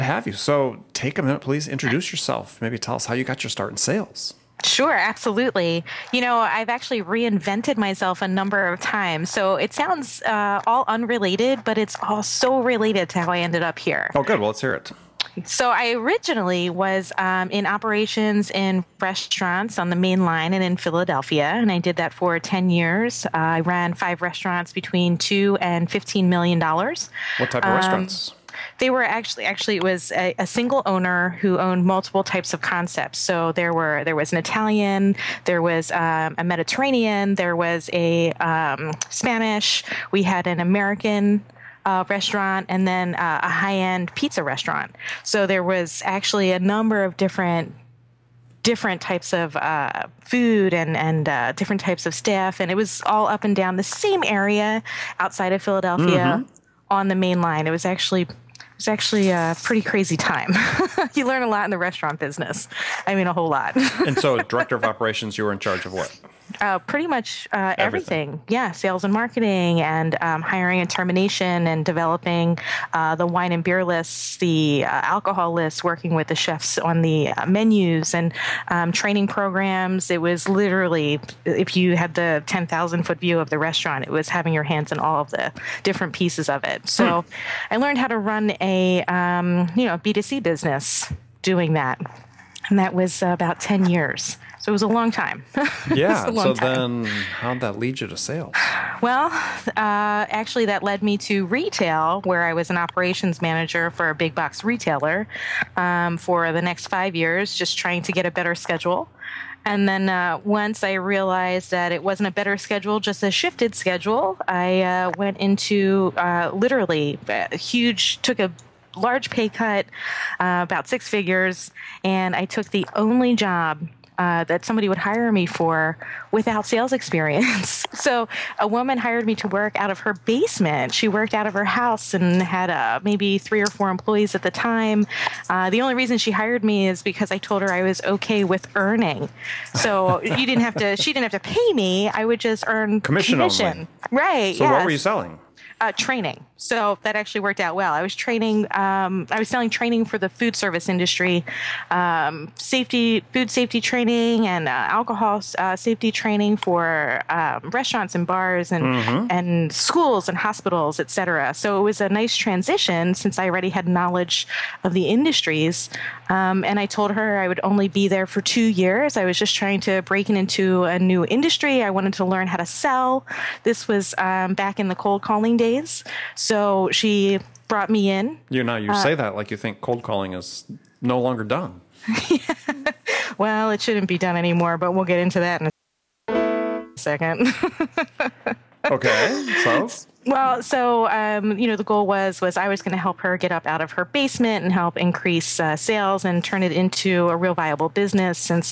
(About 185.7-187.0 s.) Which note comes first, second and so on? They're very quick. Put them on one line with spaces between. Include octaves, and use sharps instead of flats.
A3 B3 E4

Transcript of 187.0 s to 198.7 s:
second. okay, so well, so um, you know, the goal was was I was going to help her get up out of her basement and help increase uh, sales and turn it into a real viable business, since